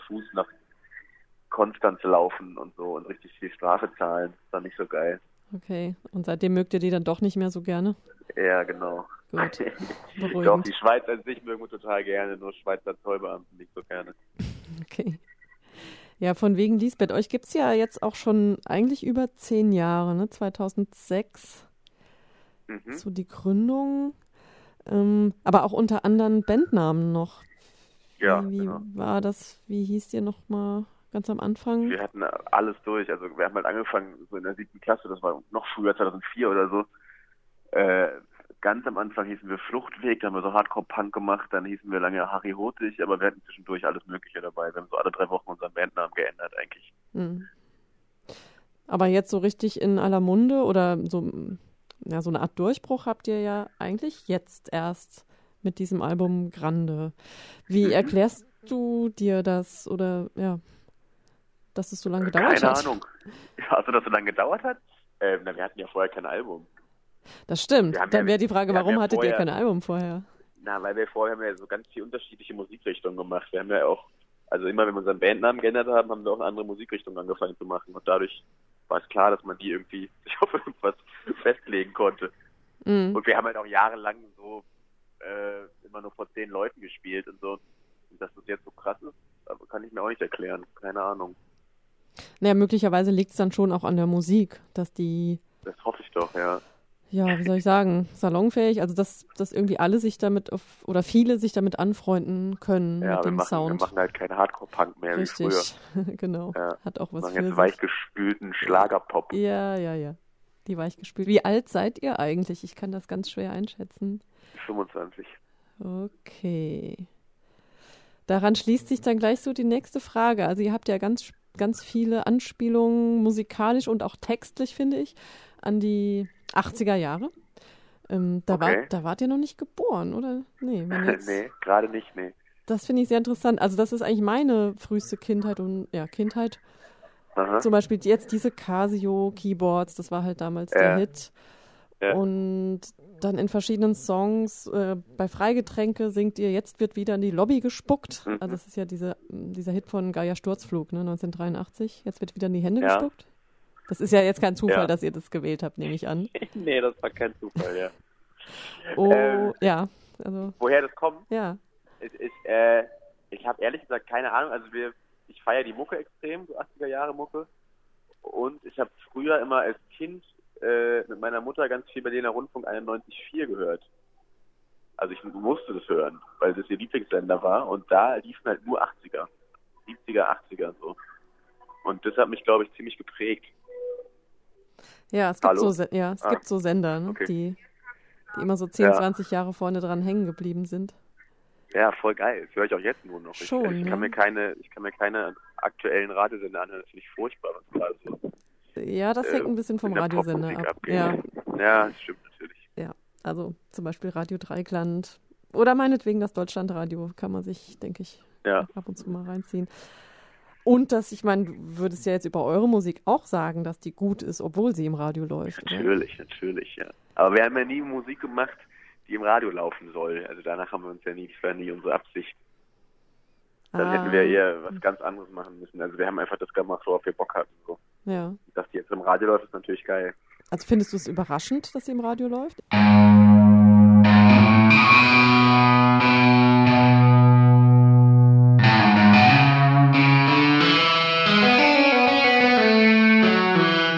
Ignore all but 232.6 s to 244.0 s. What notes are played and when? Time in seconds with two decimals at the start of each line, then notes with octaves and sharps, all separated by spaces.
232.73 G#2
234.05 G#2
234.29 B2
234.37 A2
234.70 C#3
234.77 B2
234.85 A2
234.91 B2
236.01 B2
236.67 B2
238.59 G#2
238.63 A2
238.80 G#2
238.96 G#2
239.13 B2
239.29 C#3
239.94 C#3
240.28 D3
240.60 E3
241.26 G#3
241.42 B3
241.58 D4
241.75 C#4
241.92 B3
242.07 C#4
242.24 B3
242.41 B3
242.57 A3
243.23 F#3
243.55 E3